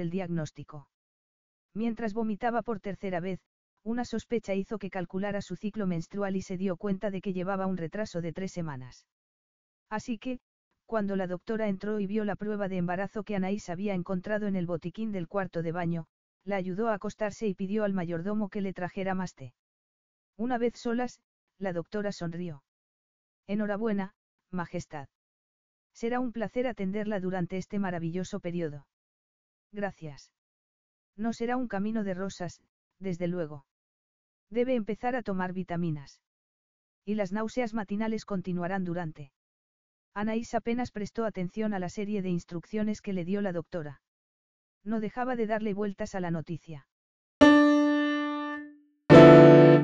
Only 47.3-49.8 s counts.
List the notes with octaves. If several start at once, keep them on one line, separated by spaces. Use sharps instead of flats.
D4
D3 F3 B3 E4